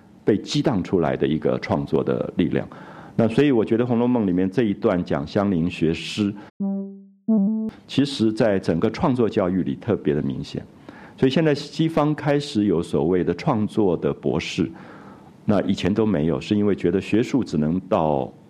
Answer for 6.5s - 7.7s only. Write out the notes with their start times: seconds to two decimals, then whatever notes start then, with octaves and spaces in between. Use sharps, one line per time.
6.60 G3
7.28 A3
7.37 G3
7.47 A3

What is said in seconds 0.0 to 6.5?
被激荡出来的一个创作的力量。那所以我觉得《红楼梦》里面这一段讲香菱学诗，